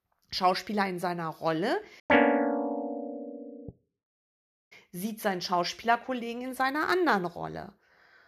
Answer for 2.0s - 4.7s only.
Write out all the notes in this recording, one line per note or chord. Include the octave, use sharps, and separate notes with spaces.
A#3 B3 C#4 D4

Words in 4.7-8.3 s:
sieht seinen Schauspielerkollegen in seiner anderen Rolle.